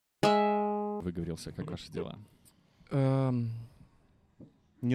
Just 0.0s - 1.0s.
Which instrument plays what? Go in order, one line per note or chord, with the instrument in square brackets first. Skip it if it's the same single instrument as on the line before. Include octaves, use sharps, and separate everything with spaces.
[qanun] G#3 E5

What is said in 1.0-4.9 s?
выговорился. Как ваши дела? Эм, Не